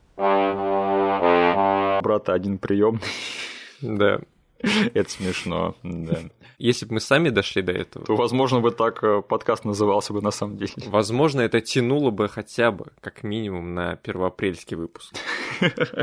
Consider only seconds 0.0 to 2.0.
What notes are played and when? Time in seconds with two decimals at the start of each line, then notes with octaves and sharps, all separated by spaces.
0.19 G2
0.53 G2
1.20 F2
1.53 G2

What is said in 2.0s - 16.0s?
брата, один прием. Да. Это смешно, да. Если бы мы сами дошли до этого... То, возможно, бы так э, подкаст назывался бы на самом деле. Возможно, это тянуло бы хотя бы, как минимум, на первоапрельский выпуск.